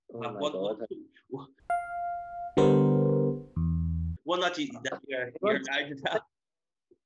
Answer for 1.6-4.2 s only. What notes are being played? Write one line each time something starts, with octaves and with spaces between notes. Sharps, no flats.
F5
D3 G3 B3 A#4 C5
E2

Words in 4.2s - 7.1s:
one, that you that you're, you're to tell.